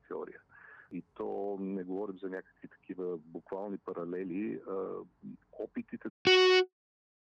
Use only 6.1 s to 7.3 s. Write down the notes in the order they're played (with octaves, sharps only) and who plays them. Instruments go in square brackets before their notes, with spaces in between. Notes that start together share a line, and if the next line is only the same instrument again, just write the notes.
[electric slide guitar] F#4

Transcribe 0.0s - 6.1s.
теория. И то не говорим за някакви такива буквални паралели, а опитите